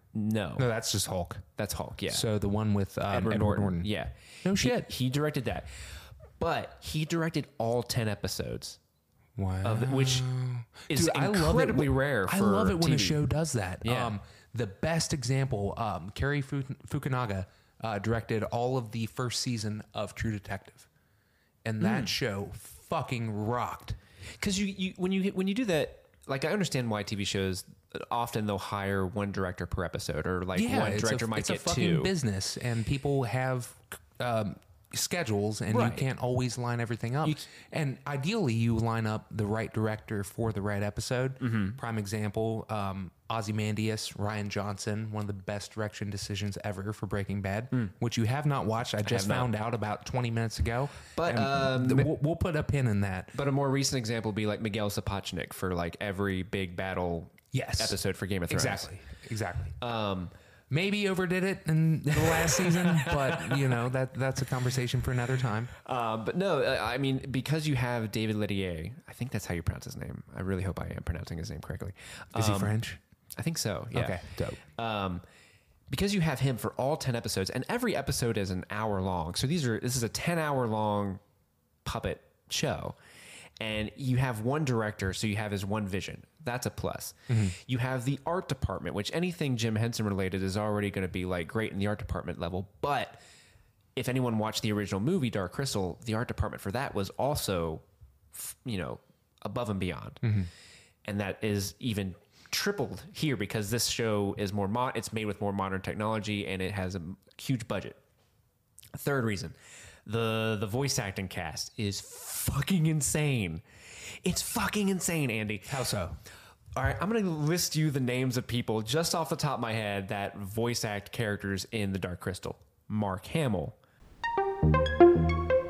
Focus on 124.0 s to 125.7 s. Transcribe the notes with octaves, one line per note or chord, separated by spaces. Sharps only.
A#5
G4
D#2
C5
G#6
F4
E2
C#6
C5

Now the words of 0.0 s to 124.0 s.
no, No, that's just Hulk. that's Hulk. Yeah, So the one with um, Edward, Norton. Yeah. No He- shit. He, directed that. But he directed all 10 episodes Wow. of which is Dude, I love it incredibly when- rare for I love it when a show does that. Yeah. Um, the best example, um, Cary Fukunaga uh, directed all of the first season of True Detective, and that show fucking rocked. because you, you when you when you do that like i understand why tv shows often they'll hire one director per episode or like one director a, might it's get a fucking two business, and people have um, schedules, and Right. you can't always line everything up. You- and ideally, you line up the right director for the right episode. Mm-hmm. Prime example: um, Ozymandias, Rian Johnson, one of the best direction decisions ever for Breaking Bad, which you have not watched. I just Hmm. have not. found out about twenty minutes ago. But, um, th- we'll, we'll put a pin in that. but a more recent example would be like miguel sapochnik for like every big battle Yes. episode for game of thrones Exactly. Exactly. Um, maybe overdid it in the last season, but you know that that's a conversation for another time. Uh, but no, uh, I mean because you have David Lettier, I think that's how you pronounce his name. I really hope I am pronouncing his name correctly. Is he Um, French? I think so. Yeah. Okay, dope. Um, because you have him for all ten episodes, and every episode is an hour long. So these are this is a ten hour long puppet show, and you have one director, so you have his one vision. That's a plus. Mm-hmm. You have the art department, which anything Jim Henson related is already going to be like great in the art department level, but if anyone watched the original movie Dark Crystal, the art department for that was also, you know, above and beyond, mm-hmm. and that is even tripled here because this show is more mod. It's made with more modern technology and it has a huge budget. Third reason, the the voice acting cast is fucking insane. It's fucking insane, Andy. How so? All right, I'm going to list you the names of people just off the top of my head that voice act characters in The Dark Crystal Mark Hamill,